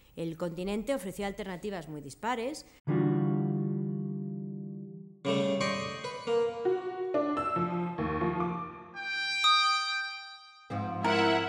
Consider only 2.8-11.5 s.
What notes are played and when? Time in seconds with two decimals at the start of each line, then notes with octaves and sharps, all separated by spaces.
2.87 D3 E3 G3 D4 F4 F#4
5.25 C#3 G3 A3
5.61 D5 D#5 G5 C6 C#6
6.04 B4
6.27 A#3
6.65 F#4
7.14 D4
7.37 E6
7.56 F3
7.98 D#2
8.21 F3
8.40 D6
8.96 G5
9.44 D#6
10.70 G#2 F3 C4
11.04 E4 A#4 E5 F#5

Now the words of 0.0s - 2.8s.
El continente ofrecía alternativas muy dispares,